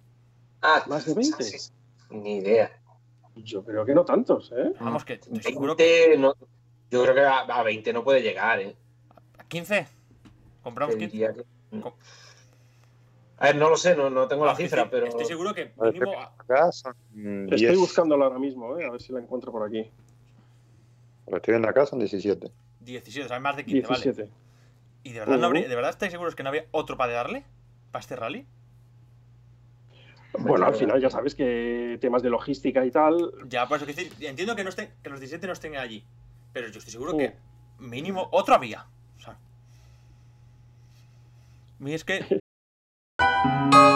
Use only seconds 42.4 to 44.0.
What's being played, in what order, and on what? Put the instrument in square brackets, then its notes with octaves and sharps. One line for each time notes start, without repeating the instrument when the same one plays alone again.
[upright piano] G5 B5 F#6
C#3
[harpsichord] G#4 [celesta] D5 C#6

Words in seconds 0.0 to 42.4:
Ah, ¿más de 20? Ni idea. Yo creo que no tantos, ¿eh? Vamos, que seguro que. No, Yo creo que a, a 20 no puede llegar, ¿eh? ¿A 15? ¿Compramos Te 15? diría que- A ver, no lo sé, no, no tengo la cifra, estoy, pero. Estoy seguro que mínimo... Estoy 10. buscándola ahora mismo, ¿eh? a ver si la encuentro por aquí. Lo que estoy viendo acá son 17. 17, o sea, más de 15, 17. vale. ¿Y de verdad, no habría- ¿de verdad estáis seguros que no había otro para darle? ¿Para este rally? Bueno, al final ya sabes que temas de logística y tal. Ya, por eso quiero decir, entiendo que, no estén, que los 17 no estén allí. Pero yo estoy seguro que mínimo otro había. Mí es que